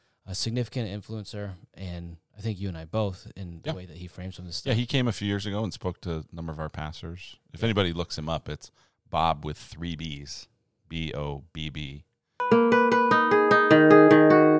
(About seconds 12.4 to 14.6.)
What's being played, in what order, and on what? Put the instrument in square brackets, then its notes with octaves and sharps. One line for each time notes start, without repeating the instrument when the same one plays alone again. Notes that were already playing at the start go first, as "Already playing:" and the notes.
Already playing: [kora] B4
A#3
B4
B4
D#4
G#4
D#4
D#3
G#4
D#3
F#4